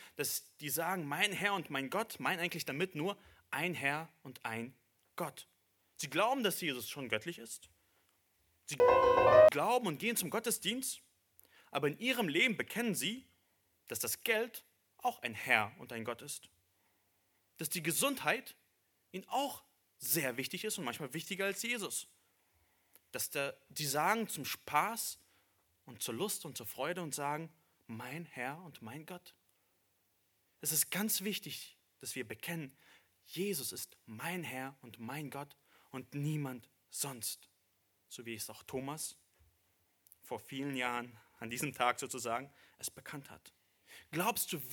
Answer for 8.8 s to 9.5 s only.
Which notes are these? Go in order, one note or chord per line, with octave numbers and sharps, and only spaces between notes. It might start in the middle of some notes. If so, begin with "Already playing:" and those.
Already playing: B4
C5
B4
C5
D5
D#5